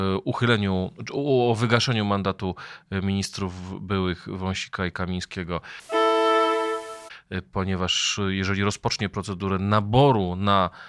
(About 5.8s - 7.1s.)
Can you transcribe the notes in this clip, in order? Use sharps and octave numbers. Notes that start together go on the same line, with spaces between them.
E4 A4